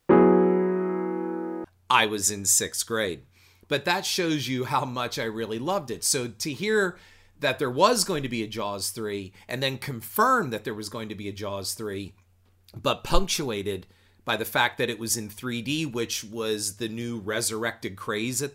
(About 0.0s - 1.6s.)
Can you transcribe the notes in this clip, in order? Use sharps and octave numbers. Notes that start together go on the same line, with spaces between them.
F#3 B3 E4 G#4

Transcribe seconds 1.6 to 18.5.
I was in sixth grade. But that shows you how much I really loved it. So to hear that there was going to be a Jaws 3 and then confirm that there was going to be a Jaws 3, but punctuated by the fact that it was in 3D, which was the new resurrected craze at